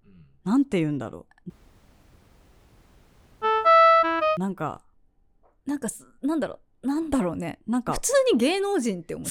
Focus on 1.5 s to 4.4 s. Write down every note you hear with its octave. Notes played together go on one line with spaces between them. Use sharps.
A4
E5
E4
D#5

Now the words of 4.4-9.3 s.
なんか、なんかす、なんだろう、なんだろうね。なんか普、通に芸能人って思っちゃ。